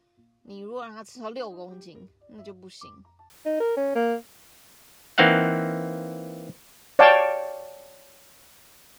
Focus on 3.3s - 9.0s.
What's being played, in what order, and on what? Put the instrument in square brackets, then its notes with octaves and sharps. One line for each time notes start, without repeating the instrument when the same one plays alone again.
[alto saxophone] D#4
A#4
C#4
A#3
[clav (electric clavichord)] E3 A#3 C4 D#4 F5 F#5
[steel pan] C#5 D5 F5 G5 A5